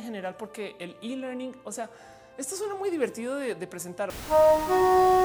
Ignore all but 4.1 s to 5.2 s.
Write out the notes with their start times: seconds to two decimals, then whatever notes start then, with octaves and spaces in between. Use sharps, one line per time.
4.30 D#4
4.69 F#4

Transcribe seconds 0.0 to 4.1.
general, porque el e-learning, o sea, esto suena muy divertido de, presentar.